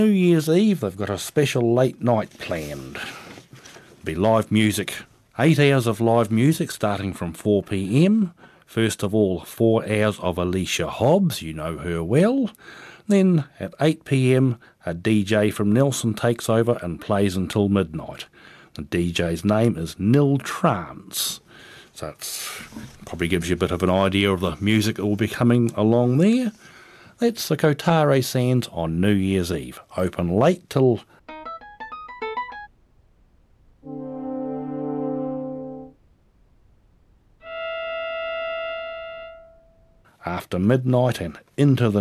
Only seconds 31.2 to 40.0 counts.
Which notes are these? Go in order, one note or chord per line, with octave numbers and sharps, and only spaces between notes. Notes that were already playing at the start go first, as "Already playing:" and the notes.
D#4
E5
G#5
A5
D#6
B5
A4
B5
G#5
D3 C4
E5 F5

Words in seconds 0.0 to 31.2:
Year's Eve they've got a special late night planned. Be live music, eight hours of live music starting from 4 p.m. First of all, four hours of Alicia Hobbs, you know her well. Then at 8 pm, a DJ from Nelson takes over and plays until midnight. The DJ's name is Nil Trance. So that's probably gives you a bit of an idea of the music that will be coming along there. That's the Kotare Sands on New Year's Eve. Open late till